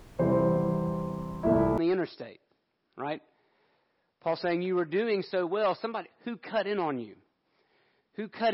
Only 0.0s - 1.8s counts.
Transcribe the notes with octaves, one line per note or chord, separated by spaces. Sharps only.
E2 C3 E3 G3 C4 C5
C2 A#2 A3 E4 E5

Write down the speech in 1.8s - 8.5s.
the interstate, right? Paul saying you were doing so well. Somebody who cut in on you, who cut